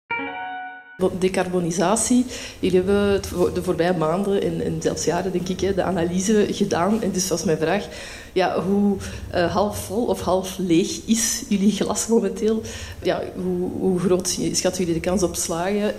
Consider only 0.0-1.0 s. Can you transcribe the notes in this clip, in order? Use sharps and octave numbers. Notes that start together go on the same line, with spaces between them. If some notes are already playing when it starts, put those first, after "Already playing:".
A#4
C#4
F#5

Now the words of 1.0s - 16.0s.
decarbonisatie. Jullie hebben het de voorbije maanden en, en zelfs jaren, denk ik, hè, de analyse gedaan. En dus was mijn vraag, ja, hoe uh, half vol of half leeg is jullie glas momenteel? Ja, hoe, hoe groot schatten jullie de kans op slagen?